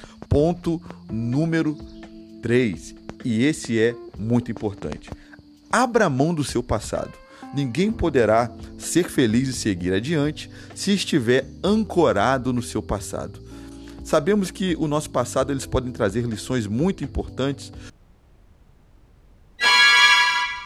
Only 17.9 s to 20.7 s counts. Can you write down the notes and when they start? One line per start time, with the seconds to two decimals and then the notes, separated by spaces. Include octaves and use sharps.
19.62 B5 C#6 D6 F6 G#6 B6